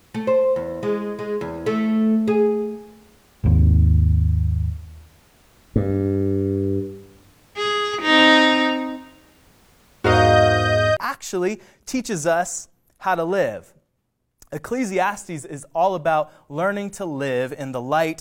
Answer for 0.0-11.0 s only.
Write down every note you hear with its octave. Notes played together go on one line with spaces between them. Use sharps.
A3
C5
E2
G#3
G#3
E2
A3
G#4
G#1 D#2
G2
G#4
C4 D#4
E2 G#2 F#4 A#4 D#5 F5 G6